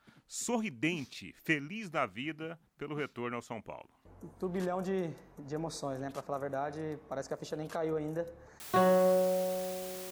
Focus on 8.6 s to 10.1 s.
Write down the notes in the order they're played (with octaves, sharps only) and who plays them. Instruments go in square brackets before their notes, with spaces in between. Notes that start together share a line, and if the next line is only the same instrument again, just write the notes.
[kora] F#3 F#4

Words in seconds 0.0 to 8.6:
sorridente, feliz da vida pelo retorno ao São Paulo. Um turbilhão de, de emoções, né? Para falar a verdade, parece que a ficha nem caiu ainda.